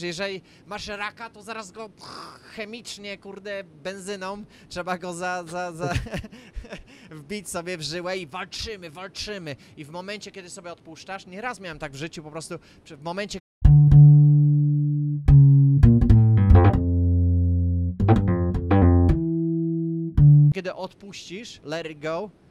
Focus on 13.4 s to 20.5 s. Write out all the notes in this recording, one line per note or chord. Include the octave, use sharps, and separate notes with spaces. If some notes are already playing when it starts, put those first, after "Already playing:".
D3
D3
C#3
A#2
A#2
A2
G2
E2
F2
G2
F2
G2
A2
G2
F2
F2
G2
F2
E3
D3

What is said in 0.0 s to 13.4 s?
Jeżeli masz raka, to zaraz go pch, chemicznie, kurde, benzyną, trzeba go za, za, za wbić sobie w żyłę i walczymy, walczymy. I w momencie, kiedy sobie odpuszczasz, nieraz miałem tak w życiu, po prostu w momencie,